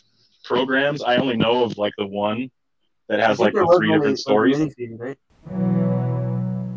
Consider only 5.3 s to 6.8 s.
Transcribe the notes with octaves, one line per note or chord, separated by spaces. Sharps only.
B2 E3 F#3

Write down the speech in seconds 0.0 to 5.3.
programs, I only know of like the one that has like the three different stories. right?